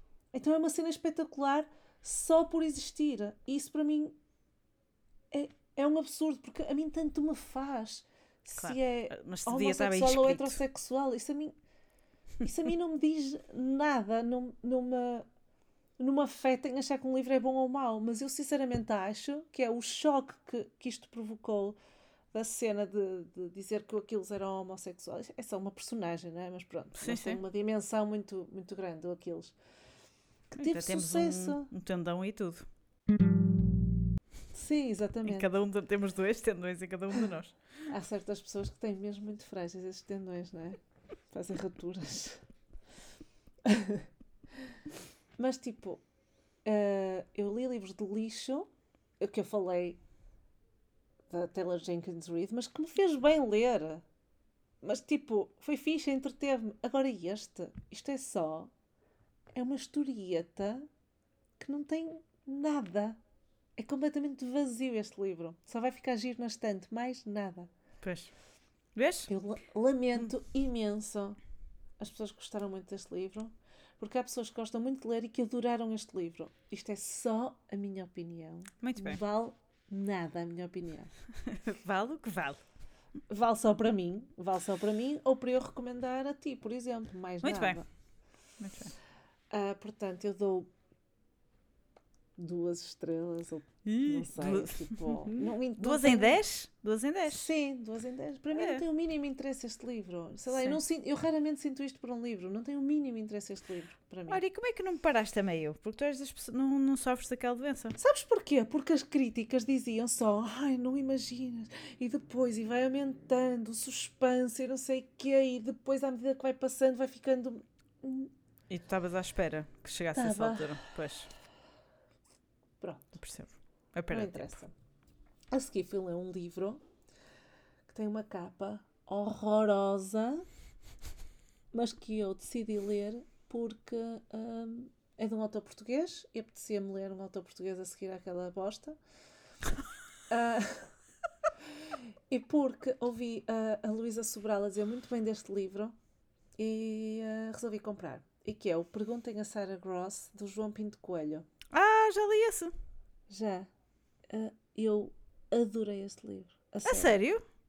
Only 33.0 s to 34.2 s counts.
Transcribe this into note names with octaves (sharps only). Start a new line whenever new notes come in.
G#3
G#2 F3 G3
A#1